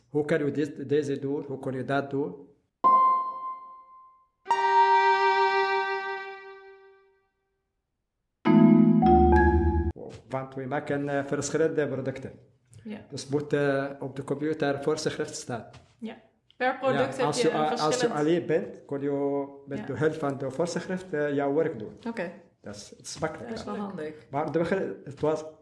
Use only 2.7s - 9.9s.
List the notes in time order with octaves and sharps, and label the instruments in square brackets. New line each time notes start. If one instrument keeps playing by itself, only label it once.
[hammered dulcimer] C6
[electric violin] G4 [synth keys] A#5
[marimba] E3 G#3 A3 B3 D#4 F4
D2 F4
E2 G#6